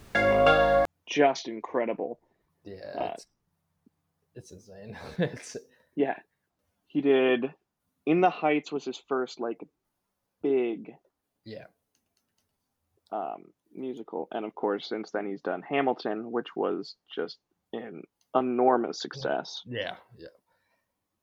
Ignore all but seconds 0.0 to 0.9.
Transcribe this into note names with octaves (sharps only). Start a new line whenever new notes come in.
G#1 C#5 F5
G#1
D#3 C#5 F5